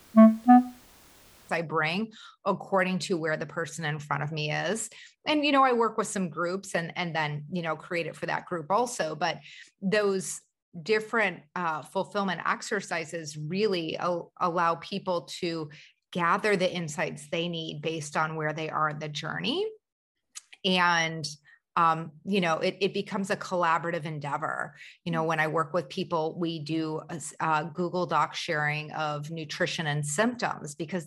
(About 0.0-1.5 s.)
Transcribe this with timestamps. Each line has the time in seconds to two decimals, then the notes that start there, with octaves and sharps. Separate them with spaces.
0.16 A3
0.48 B3